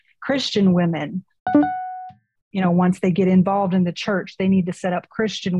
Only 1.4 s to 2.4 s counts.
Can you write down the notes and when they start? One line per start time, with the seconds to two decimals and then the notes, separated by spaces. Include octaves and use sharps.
1.47 F#5
1.55 D4
1.63 F#5